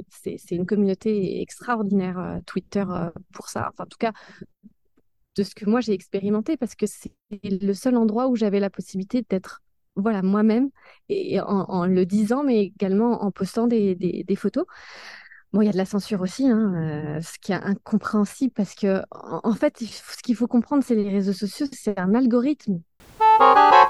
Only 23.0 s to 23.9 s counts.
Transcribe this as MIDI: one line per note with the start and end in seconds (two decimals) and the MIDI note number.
23.20 23.36 69
23.40 23.53 60
23.40 23.53 68
23.40 23.53 70
23.40 23.53 73
23.55 23.70 62
23.55 23.70 67
23.55 23.70 68
23.55 23.70 80
23.55 23.70 90
23.71 23.83 66
23.71 23.83 69
23.71 23.83 72
23.71 23.83 73
23.71 23.83 80
23.71 23.83 83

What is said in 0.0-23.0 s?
C'est une communauté extraordinaire, euh, Twitter, euh, pour ça. Enfin, en tout cas, de ce que moi, j'ai expérimenté parce que c'est le seul endroit où j'avais la possibilité d'être voilà moi-même et en, le disant mais également en postant des, des, des photos Bon, il y a de la censure aussi, hein, euh, ce qui est incompréhensible parce que, en, fait, ce qu'il faut comprendre, c'est les réseaux sociaux, c'est un algorithme